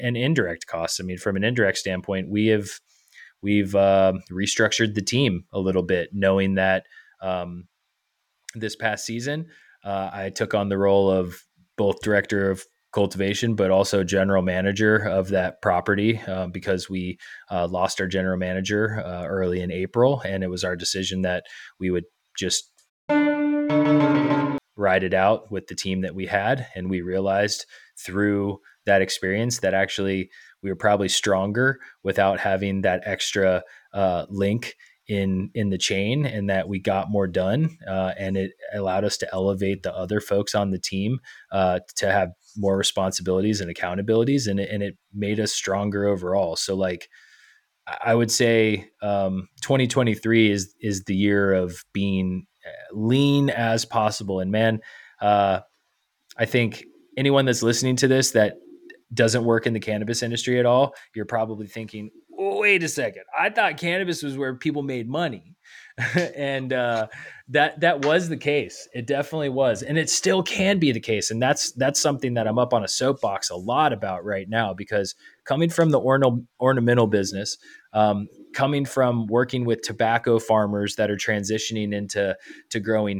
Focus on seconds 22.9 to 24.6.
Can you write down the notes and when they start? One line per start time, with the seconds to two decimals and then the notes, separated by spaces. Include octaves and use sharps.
23.09 D4
23.70 D3
23.85 D3
24.00 C#3
24.15 B2
24.30 C#3